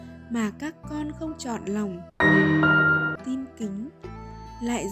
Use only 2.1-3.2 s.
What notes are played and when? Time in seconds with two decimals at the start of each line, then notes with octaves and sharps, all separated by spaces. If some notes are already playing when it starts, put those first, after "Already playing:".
2.20 D#3 G3 D#4 G4 A#6
2.63 F6